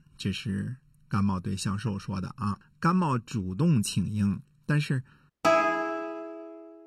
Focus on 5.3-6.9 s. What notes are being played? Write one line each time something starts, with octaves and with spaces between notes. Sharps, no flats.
E4 G#4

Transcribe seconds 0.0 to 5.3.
这是甘茂对相寿说的啊。甘茂主动请缨，但是